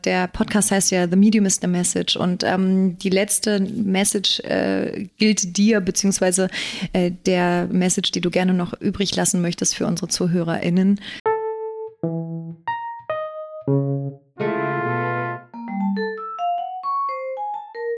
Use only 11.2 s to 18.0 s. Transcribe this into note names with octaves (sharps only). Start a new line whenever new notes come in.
A4
E3
A#5
D#5
C#3
C#3 E3 G#3 A3 E4 F4
B2 A4 B4
A#3
G3
A5
A4
E6
F5
F#5
C#6
C5
G#5
A5
A#4